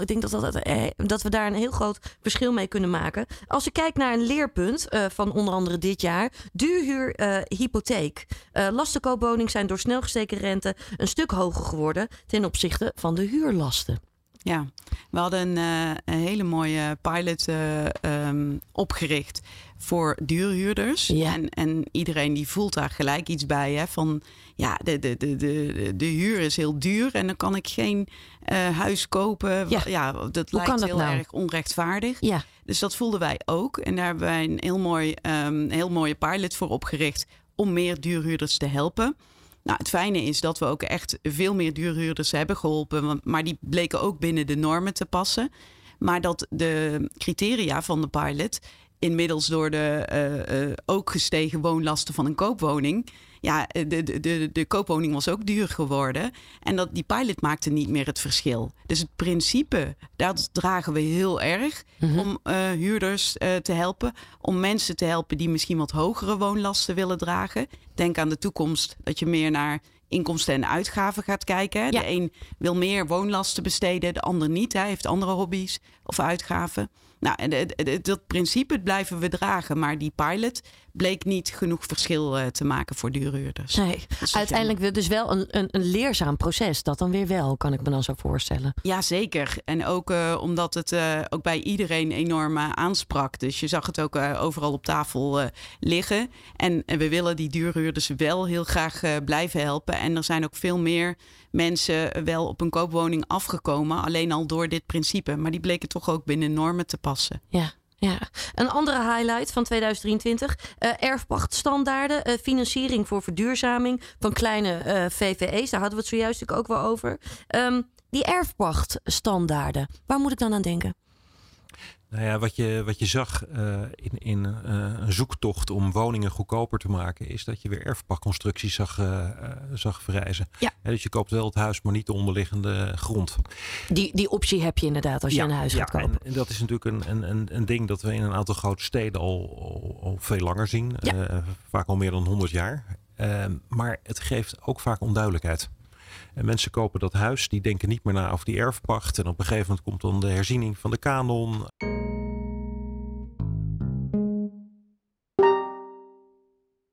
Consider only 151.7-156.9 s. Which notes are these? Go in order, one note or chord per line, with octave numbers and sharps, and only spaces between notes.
B1 G#3 A#3 A#4 A#5 C#7
G#1
C2
G#3
G4 A#5